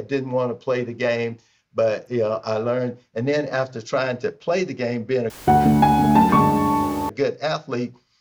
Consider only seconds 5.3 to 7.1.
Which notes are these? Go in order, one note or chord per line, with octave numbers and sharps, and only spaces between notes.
D2 F#5
D3 A3
D2 G#5
D3 A3
F#2 A5
D3 G#3 C#6